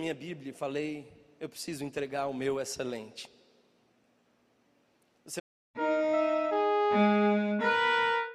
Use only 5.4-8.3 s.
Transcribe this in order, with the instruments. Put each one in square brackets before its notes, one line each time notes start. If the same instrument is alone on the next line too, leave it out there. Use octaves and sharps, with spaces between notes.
[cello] D#4 [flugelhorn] A#4
[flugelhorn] E5
G#4
[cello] G#3
[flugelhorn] A#4 [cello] B4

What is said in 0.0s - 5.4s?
a minha Bíblia e falei: eu preciso entregar o meu excelente. Você